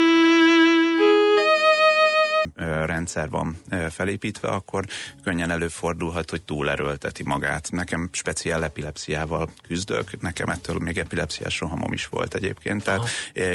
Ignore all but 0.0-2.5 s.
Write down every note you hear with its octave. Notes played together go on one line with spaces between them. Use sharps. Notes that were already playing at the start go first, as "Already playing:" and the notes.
Already playing: E4
G#4
D#5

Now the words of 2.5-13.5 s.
rendszer van felépítve, akkor könnyen előfordulhat, hogy túlerőlteti magát. Nekem speciál epilepsziával küzdök, nekem ettől még epilepsziás rohamom is volt egyébként, tehát Aha.